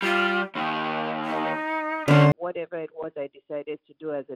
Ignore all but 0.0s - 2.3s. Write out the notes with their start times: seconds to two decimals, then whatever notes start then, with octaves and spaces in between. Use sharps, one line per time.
0.02 G3 F4
0.55 D#2 D#3 G5
1.25 D#4
2.08 G2 D3 C#4 D4 C6